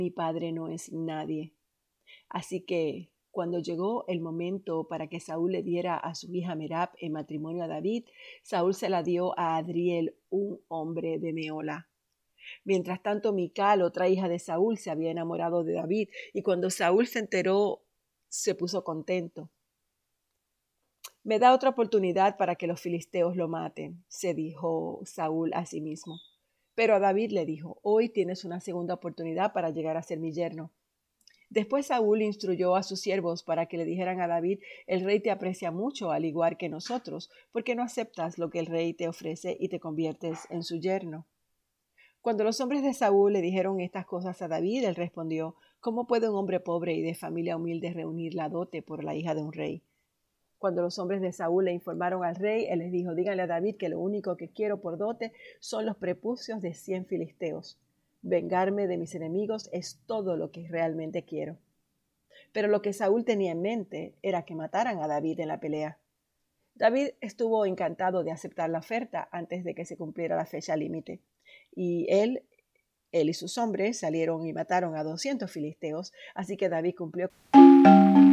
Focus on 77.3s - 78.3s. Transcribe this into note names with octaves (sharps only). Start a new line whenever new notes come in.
C#4 F4 G#5
G3 G5
C#4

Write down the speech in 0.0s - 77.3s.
mi padre no es nadie. Así que cuando llegó el momento para que Saúl le diera a su hija Merab en matrimonio a David, Saúl se la dio a Adriel, un hombre de Meola. Mientras tanto, Mical, otra hija de Saúl, se había enamorado de David, y cuando Saúl se enteró, se puso contento. Me da otra oportunidad para que los filisteos lo maten, se dijo Saúl a sí mismo. Pero a David le dijo, hoy tienes una segunda oportunidad para llegar a ser mi yerno. Después Saúl instruyó a sus siervos para que le dijeran a David, el rey te aprecia mucho, al igual que nosotros, porque no aceptas lo que el rey te ofrece y te conviertes en su yerno. Cuando los hombres de Saúl le dijeron estas cosas a David, él respondió, ¿Cómo puede un hombre pobre y de familia humilde reunir la dote por la hija de un rey? Cuando los hombres de Saúl le informaron al rey, él les dijo, díganle a David que lo único que quiero por dote son los prepucios de cien filisteos. Vengarme de mis enemigos es todo lo que realmente quiero. Pero lo que Saúl tenía en mente era que mataran a David en la pelea. David estuvo encantado de aceptar la oferta antes de que se cumpliera la fecha límite, y él, él y sus hombres salieron y mataron a doscientos filisteos, así que David cumplió